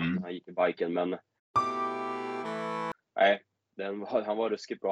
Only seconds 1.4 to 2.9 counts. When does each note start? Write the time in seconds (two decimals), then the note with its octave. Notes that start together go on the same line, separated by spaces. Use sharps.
1.55 B2 A3 E4 G4 D6
2.43 E3 A3 E4